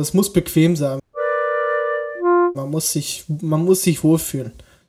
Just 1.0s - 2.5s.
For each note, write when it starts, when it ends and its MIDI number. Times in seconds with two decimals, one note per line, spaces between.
1.16 2.18 70
1.16 2.18 71
1.16 2.18 74
2.18 2.47 65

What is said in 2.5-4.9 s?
Man muss sich, man muss sich wohlfühlen.